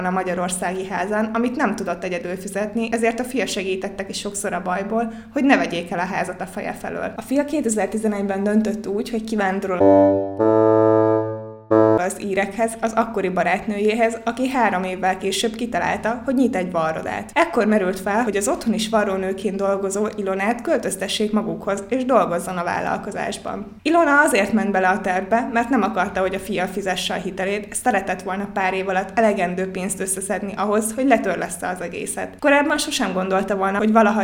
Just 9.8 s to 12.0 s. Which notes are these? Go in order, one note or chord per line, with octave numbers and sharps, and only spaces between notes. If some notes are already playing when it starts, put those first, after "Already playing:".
Already playing: G2
A2
A2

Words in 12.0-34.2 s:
az írekhez, az akkori barátnőjéhez, aki három évvel később kitalálta, hogy nyit egy varrodát. Ekkor merült fel, hogy az otthon is varrónőként dolgozó Ilonát költöztessék magukhoz, és dolgozzon a vállalkozásban. Ilona azért ment bele a tervbe, mert nem akarta, hogy a fia fizesse a hitelét, szeretett volna pár év alatt elegendő pénzt össze összeszedni ahhoz, hogy letörleszte az egészet. Korábban sosem gondolta volna, hogy valaha